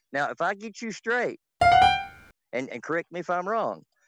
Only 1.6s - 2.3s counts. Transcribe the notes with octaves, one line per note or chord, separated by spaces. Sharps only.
F5
F#5
G5